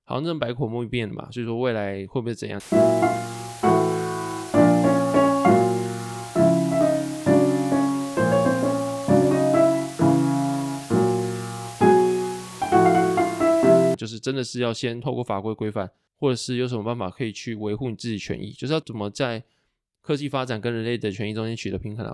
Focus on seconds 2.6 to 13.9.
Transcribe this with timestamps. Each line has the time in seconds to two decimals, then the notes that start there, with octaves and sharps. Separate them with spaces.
2.72 A#2 F#3 E4 E5
3.02 F4 F5
3.63 A2 E3 F#4 F#5
4.54 A#2 F3 D4 D5
4.84 C#4 C#5
5.14 C#4 C#5
5.45 A#2 F#3 F4 F5
6.35 C#3 F3 E4 E5
6.71 E5
6.81 D#4 D#5
7.26 C#3 F#3 D4 D5
7.71 C#4 C#5
8.17 A#2 F3 C5
8.31 C#5
8.45 C4 C5
8.63 C#4 C#5
9.08 C#3 F#3 D4 D5
9.22 D5
9.31 D#4 D#5
9.54 E4 E5
9.99 C#3 E3
10.90 A#2 F#3
11.81 B2 F#3 G#4 G#5
12.62 G5
12.72 A2 F3 F#4 F#5
12.85 F5
12.95 F#4 F#5
13.17 F4 F5
13.40 E4 E5
13.63 C3 F3 E4 E5